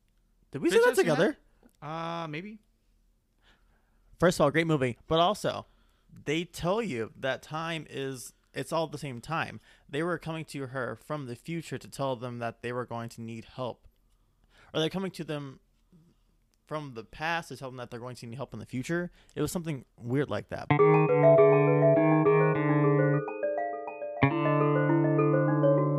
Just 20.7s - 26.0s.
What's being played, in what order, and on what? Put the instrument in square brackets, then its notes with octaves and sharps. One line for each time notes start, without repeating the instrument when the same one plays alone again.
[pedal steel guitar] D3
[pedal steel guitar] D#3 [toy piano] G#4
[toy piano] A5
[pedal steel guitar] D3 [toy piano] B4
[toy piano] E5
[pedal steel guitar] D3 [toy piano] G#4
[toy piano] A5
B4
E5
[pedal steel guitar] D#3 [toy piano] D#4
[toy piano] D#4
[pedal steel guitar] D#3 [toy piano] G#4
[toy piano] C5
[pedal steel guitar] D3 [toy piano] D#4
[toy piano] D#4
G#4
C5
A4
A5
D5
F5
A4
A5
D5
F5
[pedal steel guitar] C#3
[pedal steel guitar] D3 [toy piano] E4
[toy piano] D#5
A4
C5
E4
D#5
A4
C5
D#4
C#5
F#4